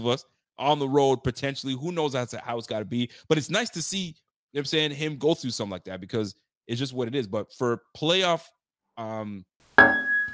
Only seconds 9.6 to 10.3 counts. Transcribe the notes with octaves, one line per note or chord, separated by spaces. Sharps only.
G#6